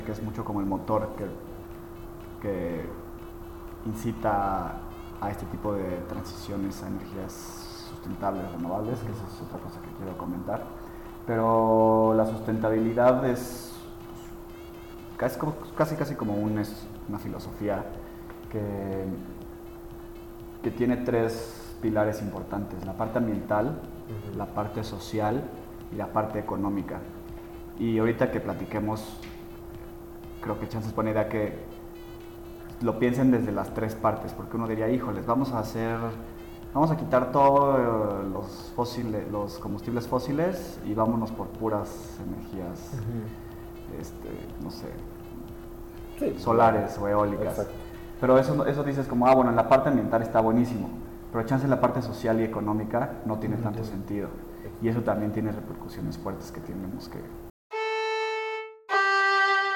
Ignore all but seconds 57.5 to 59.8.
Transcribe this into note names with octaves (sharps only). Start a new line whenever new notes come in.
A4
G4